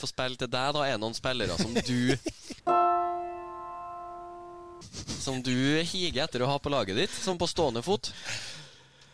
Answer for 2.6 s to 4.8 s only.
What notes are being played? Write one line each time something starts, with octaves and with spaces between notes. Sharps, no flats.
F4 E5 A5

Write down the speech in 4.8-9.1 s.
Som du higer etter å ha på laget ditt, som på stående fot.